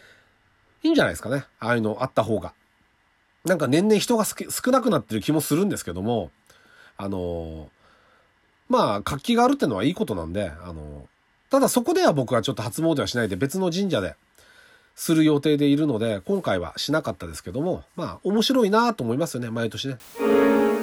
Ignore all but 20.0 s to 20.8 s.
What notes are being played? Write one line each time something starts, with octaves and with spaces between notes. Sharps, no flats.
A3 A#3 C#4 D4 G#4 A#4